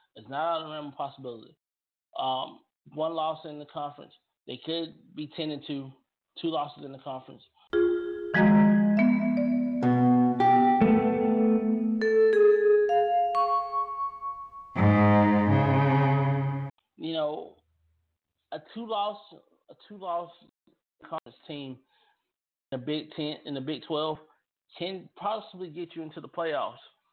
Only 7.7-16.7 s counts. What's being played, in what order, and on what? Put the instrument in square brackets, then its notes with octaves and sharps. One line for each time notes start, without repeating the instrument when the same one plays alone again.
[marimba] F4 G#4
D#3 F3 G#3 F#4 D#5 A#5
B3 E5
D5
[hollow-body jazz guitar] B2
G4
[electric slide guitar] A3 B3
[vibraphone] A4
G#4
F5
C#6
[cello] G#2
C#3